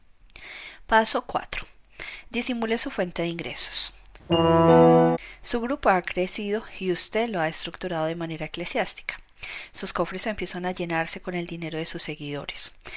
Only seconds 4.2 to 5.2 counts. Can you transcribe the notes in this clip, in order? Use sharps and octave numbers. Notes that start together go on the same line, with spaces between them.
F2 E3 F7
B3 F#5 A5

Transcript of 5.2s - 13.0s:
Su grupo ha crecido y usted lo ha estructurado de manera eclesiástica. Sus cofres empiezan a llenarse con el dinero de sus seguidores.